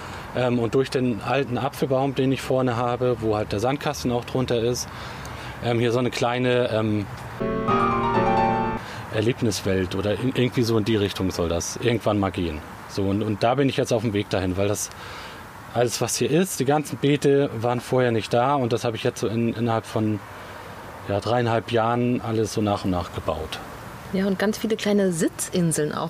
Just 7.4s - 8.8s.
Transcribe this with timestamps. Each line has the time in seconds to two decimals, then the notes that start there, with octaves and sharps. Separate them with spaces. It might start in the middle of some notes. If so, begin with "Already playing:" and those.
Already playing: C3 F#3 A3
7.68 A#2 G3 A#3 D#6
7.80 D6
7.91 C6
8.03 A#5
8.14 A#2 F#3 A3 A5
8.26 G5
8.37 A5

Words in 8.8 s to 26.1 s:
Erlebniswelt oder in, irgendwie so in die Richtung soll das irgendwann mal gehen. So, und, und da bin ich jetzt auf dem Weg dahin, weil das alles, was hier ist, die ganzen Beete waren vorher nicht da und das habe ich jetzt so in, innerhalb von ja, dreieinhalb Jahren alles so nach und nach gebaut. Ja, und ganz viele kleine Sitzinseln auch.